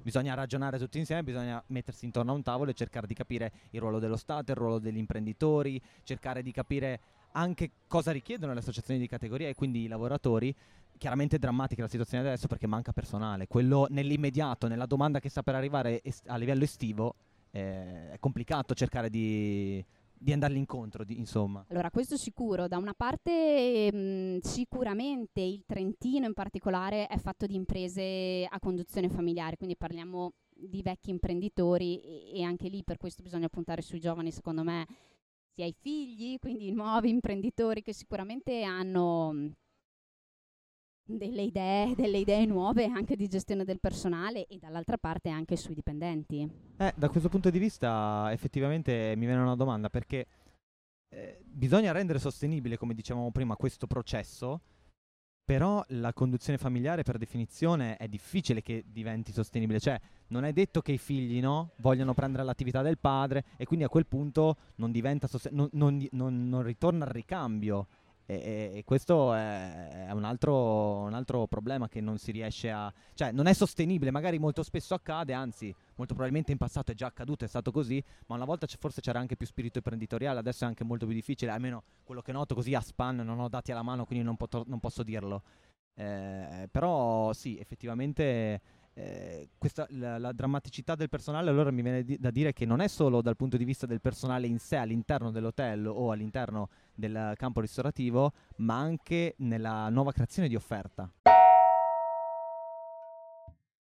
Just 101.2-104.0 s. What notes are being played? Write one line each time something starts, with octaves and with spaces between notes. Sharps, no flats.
E5 F#5 A#5